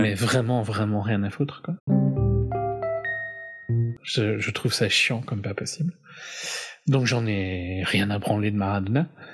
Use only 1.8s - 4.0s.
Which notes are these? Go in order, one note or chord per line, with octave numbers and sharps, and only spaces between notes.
C#3 G3 C4
C#2 A2 G4
G4 F5
E5
A#6
A#2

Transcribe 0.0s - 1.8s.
Mais vraiment, vraiment rien à foutre, quoi.